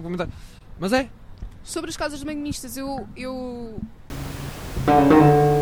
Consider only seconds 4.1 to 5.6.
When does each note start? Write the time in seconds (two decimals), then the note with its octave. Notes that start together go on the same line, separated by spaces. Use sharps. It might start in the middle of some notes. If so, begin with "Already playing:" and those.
Already playing: C#3
4.77 C3
4.87 D3
4.98 C#3
5.10 D#3
5.19 D3